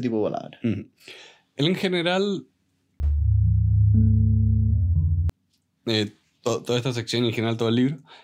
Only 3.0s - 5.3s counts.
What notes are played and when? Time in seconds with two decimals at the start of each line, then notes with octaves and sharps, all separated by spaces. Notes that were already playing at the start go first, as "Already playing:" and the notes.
Already playing: D2
3.18 G#2
3.43 E3
3.69 G#2
3.94 D2 A3
4.19 D3
4.45 D2
4.70 F2
4.96 D3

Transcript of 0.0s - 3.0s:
tipo de palabras. Él en general